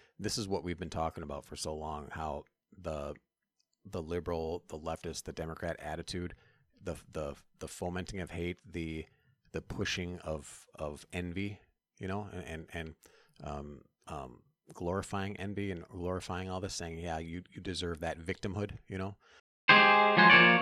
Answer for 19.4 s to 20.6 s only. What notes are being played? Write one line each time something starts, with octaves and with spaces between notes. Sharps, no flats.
G#3 G4 G#4 C5
F3 F#3 G#3 G#4 C5
F3 A#3 C#5 D5